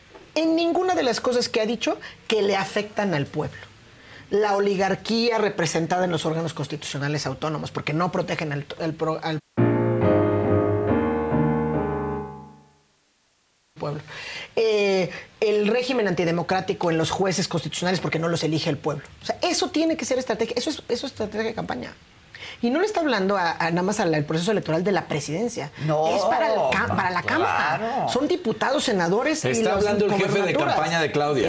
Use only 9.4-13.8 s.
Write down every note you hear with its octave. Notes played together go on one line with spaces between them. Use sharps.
A#1 A#2 F3 G#3 D4
G#1 G2 F3 G#3 D#4
G#1 G2 F3 G#3 D#4
D#2 D#3 A#3 D4
D#2 D#3 A#3 D4
D#2 D3 G#3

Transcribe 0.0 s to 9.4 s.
en ninguna de las cosas que ha dicho que le afectan al pueblo. La oligarquía representada en los órganos constitucionales autónomos, porque no protegen al, al pro- al